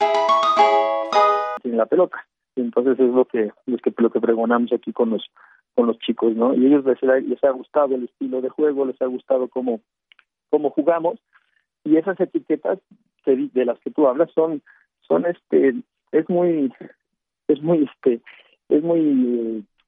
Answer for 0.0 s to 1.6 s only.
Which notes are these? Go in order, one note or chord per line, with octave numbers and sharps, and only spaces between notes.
E4 G#4
B5
C#6
D#6
E4 G#4 C#5 C#6
G#4 B4 D#5 D#6